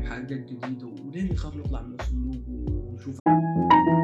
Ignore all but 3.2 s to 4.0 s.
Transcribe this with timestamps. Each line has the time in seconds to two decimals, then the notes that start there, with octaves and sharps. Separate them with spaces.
3.26 E3 G#5
3.56 F2
3.70 A#5
3.86 E3